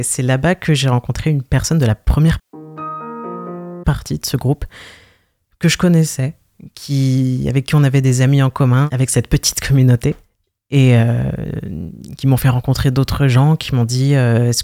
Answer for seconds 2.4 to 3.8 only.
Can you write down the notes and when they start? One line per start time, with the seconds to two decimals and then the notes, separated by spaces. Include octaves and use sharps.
2.53 D#3
2.76 D#4 D#6
3.00 A#3
3.24 F3
3.47 F3